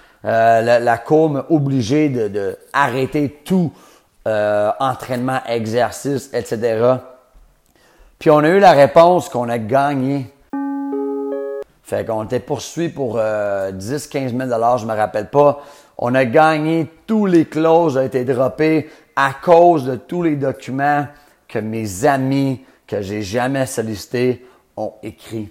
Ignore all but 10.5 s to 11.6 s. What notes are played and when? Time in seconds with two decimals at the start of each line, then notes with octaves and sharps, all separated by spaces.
10.53 C#4
10.92 G#4
11.32 C#5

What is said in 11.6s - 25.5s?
Fait qu'on était poursuivi pour 10, euh, 15 000 je me rappelle pas. On a gagné, tous les clauses ont été droppées à cause de tous les documents que mes amis que j'ai jamais sollicités ont écrit.